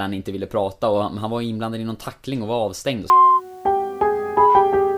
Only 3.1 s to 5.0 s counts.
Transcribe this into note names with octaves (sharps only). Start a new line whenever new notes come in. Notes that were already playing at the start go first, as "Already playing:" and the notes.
Already playing: F#4 F#5 C6
G4 G5
G#4 G#5
G#4 G#5 B5
G4 G5
G4 G5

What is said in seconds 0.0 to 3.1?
han inte ville prata och han, han var inblandad i någon tackling och var avstängd och